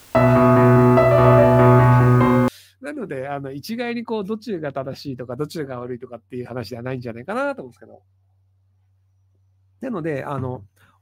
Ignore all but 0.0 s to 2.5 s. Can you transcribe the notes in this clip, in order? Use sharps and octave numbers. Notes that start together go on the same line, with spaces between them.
B2 E5
B2
B2
B2
B2 E5
D5
B2
E5
B2 D5
B2
B2
B2
B2 C5